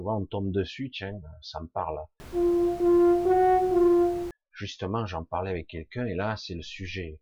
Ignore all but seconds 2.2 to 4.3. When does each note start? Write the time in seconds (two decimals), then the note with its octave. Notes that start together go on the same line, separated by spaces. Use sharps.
2.34 F4
2.80 F4
3.26 F#4
3.72 F4